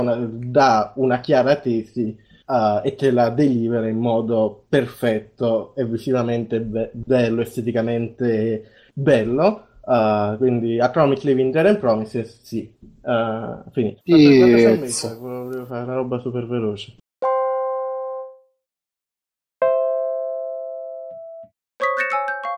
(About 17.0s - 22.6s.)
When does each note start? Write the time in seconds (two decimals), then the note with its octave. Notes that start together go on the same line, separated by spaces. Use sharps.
17.22 C5 G5 C6
19.62 C5 E5
21.80 C5 C#5 C#6 D#6 B6
21.97 F#6 G6 A6 A#6 C#7 E7
22.10 C#5 G#5 E6 C#7
22.28 G6
22.44 F5 C#6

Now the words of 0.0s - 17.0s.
una, dà una chiara tesi uh, e te la delivera in modo perfetto e visivamente be- bello, esteticamente bello. Uh, quindi Atomic Living Dead and Promises, sì. Uh, finito. Eh, messo? Volevo fare una roba super veloce.